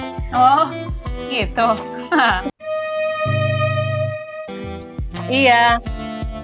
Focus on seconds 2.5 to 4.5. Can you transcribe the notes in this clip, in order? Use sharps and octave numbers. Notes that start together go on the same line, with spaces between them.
D#5
G#2 C3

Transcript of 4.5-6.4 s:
Iya.